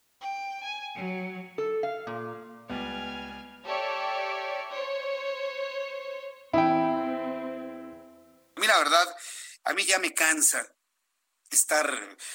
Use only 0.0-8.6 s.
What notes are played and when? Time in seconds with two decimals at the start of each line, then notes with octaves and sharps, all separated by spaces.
0.21 G5
0.63 G#5
0.94 F#3
1.58 A4
1.83 F5
2.07 A#2
2.70 C#2 G3 B3 G#5 F6
3.64 G4 A4 C#5 D5 E5
4.71 C5 C#5
6.53 E2 C4 E4 G5